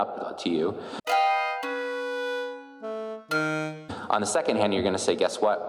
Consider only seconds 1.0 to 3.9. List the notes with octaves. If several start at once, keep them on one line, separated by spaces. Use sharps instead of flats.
B4 D#5 F5 G5
C#4 B4
A3
D#3 F6